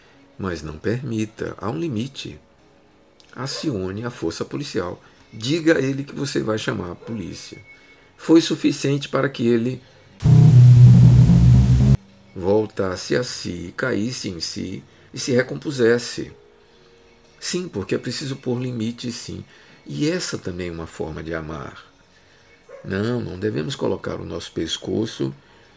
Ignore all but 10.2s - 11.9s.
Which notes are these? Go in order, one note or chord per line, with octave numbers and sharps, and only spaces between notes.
B2 D#3
B2
B2
F#3
F3
C2 E3
E3
B2 F3
C2 G3
C3 G#3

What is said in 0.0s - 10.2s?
mas não permita. Há um limite. Acione a força policial. Diga a ele que você vai chamar a polícia. Foi suficiente para que ele